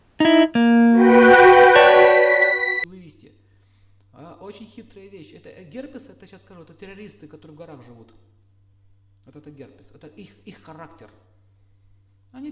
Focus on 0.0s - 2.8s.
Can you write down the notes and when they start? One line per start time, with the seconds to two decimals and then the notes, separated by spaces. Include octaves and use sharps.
0.20 D#4 E4
0.55 A#3
0.91 F#4 B4 G5
1.75 C#5 D5 A5 B6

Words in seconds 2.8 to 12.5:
вывести. А, очень хитрая вещь. Это э, герпес, это сейчас скажу, это террористы, которые в горах живут. Вот это герпес. Это их, их характер. Они